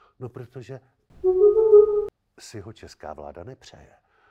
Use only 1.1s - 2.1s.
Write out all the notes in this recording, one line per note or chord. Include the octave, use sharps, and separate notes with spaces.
F#4
G#4
A4
G#4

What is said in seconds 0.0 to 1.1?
no protože